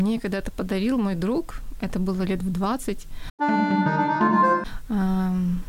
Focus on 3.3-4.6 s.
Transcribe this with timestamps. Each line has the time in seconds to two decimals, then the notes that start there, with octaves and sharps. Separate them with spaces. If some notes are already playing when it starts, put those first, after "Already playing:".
3.40 D4
3.48 A3
3.55 G3
3.70 G3
3.85 D#3 D#4
3.97 D4
4.08 D#4
4.20 A3 F4
4.31 G3 F4
4.43 C5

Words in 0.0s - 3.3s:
Мне когда-то подарил мой друг, это было лет в 20,